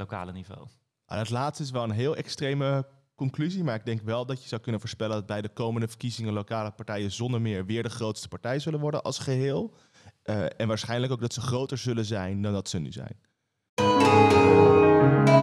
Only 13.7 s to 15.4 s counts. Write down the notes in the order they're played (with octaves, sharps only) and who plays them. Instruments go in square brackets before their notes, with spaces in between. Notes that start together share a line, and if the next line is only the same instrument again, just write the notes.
[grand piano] G#2 [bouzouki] B4
[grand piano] C#4 [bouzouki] A4
[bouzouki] G#4
[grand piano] G#2
[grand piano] F#2 [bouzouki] G#4
[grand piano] D#3
D#3
D#4
C#3
G#3
[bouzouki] E4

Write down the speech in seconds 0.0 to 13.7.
lokale niveau? Nou, dat laatste is wel een heel extreme conclusie, maar ik denk wel dat je zou kunnen voorspellen dat bij de komende verkiezingen lokale partijen zonder meer weer de grootste partij zullen worden als geheel. Uh, en waarschijnlijk ook dat ze groter zullen zijn dan dat ze nu zijn.